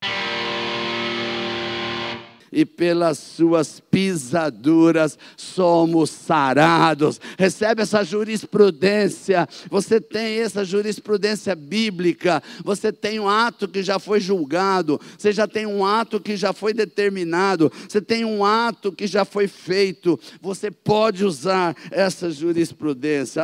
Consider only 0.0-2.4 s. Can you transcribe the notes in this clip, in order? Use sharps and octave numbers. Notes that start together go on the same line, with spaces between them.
A#2 G3